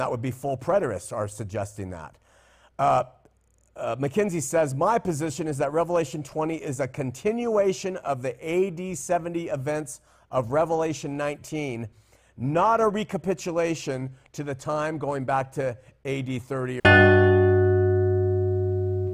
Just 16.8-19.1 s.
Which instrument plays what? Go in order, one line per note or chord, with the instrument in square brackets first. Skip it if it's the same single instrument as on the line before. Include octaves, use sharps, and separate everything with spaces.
[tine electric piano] G2 F#4 D#5 F#6 A6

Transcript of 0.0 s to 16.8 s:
that would be full preterists are suggesting that. Uh, uh, McKenzie says, My position is that Revelation 20 is a continuation of the AD 70 events of Revelation 19, not a recapitulation to the time going back to AD 30